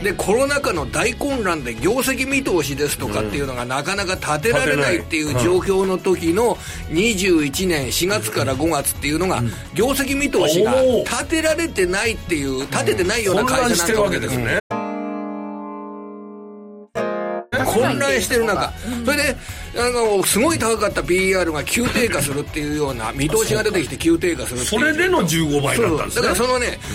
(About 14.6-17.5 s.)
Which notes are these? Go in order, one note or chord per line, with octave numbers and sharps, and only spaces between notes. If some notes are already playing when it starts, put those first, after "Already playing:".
G#3 A#3 D4
F3 G3 G#3 A#3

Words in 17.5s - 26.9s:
混乱してる中。それで あのすごい高かった PER が急低下するっていうような見通しが出てきて急低下するっていう。それでの15倍だったんですね。そうそう。だからそのね、